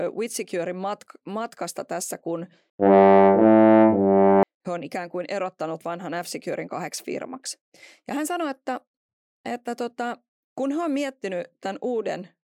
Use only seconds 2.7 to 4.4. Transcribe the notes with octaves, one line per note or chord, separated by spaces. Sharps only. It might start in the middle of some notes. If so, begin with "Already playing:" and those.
G2
A2
G2